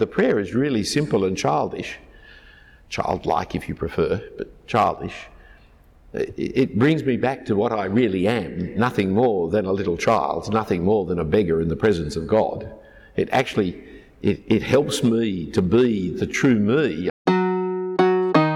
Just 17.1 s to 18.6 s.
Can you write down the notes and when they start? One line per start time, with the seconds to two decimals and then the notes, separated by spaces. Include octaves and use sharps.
17.27 F#3 F#4
17.99 F#3 F#4
18.34 D#3 D#4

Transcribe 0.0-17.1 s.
The prayer is really simple and childish. Childlike, if you prefer, but childish. It brings me back to what I really am nothing more than a little child, nothing more than a beggar in the presence of God. It actually it, it helps me to be the true me.